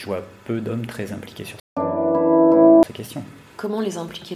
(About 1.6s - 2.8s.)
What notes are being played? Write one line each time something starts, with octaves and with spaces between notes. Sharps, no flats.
F#2 E3 D4
E4
A2 E3 E4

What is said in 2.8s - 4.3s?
ces questions. Comment les impliquer